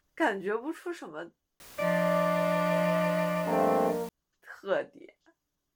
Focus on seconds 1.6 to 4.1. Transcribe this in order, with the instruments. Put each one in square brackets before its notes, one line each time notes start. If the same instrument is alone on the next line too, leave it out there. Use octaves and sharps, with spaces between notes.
[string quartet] F3 D4 [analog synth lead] D5 [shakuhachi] D#5
[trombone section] G2 A3 C4 [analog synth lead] A#3